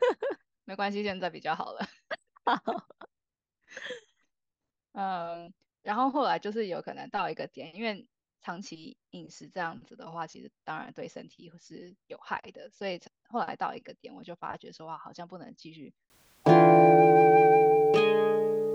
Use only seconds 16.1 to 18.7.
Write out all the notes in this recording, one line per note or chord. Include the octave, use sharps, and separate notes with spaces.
D3 E3 F4 G5
G#3 D#5 G#5